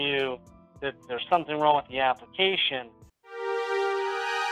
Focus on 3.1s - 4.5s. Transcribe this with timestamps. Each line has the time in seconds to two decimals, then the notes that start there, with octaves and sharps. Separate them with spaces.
3.23 G4 A#4
3.88 G5 G#5 A#5 D#6 F#6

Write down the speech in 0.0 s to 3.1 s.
you that there's something wrong with the application,